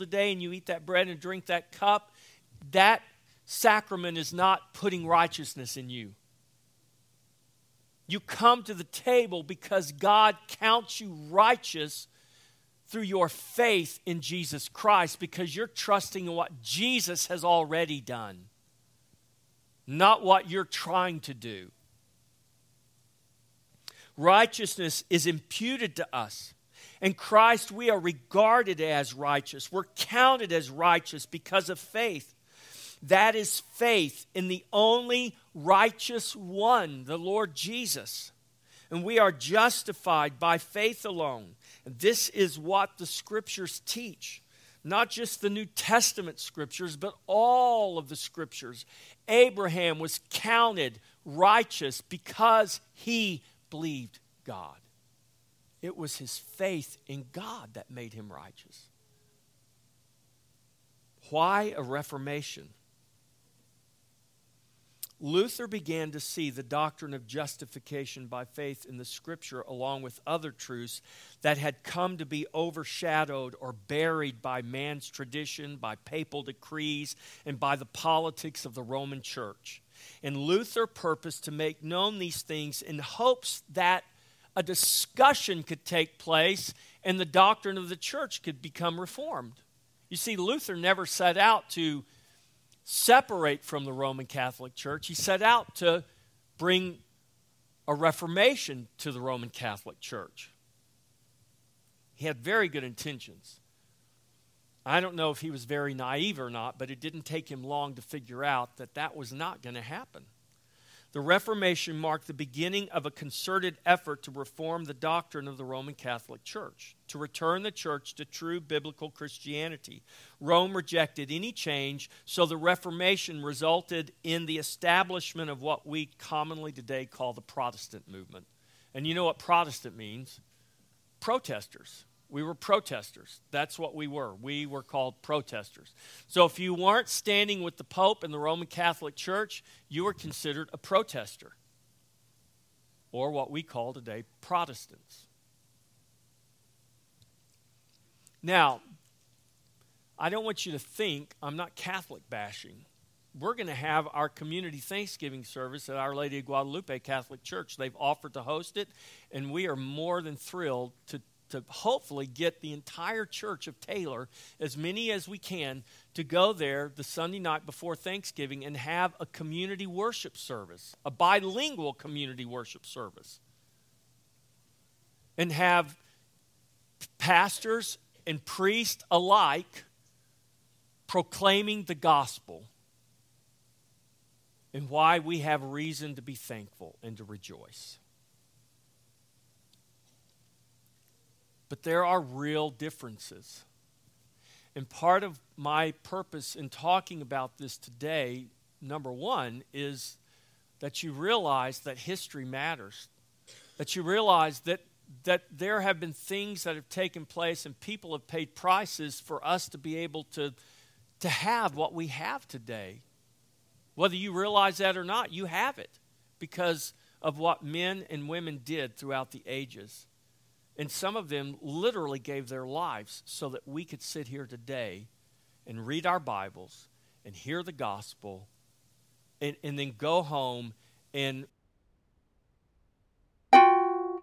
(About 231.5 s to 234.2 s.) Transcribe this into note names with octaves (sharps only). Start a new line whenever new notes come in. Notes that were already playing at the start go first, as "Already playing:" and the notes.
F4 F#4 G5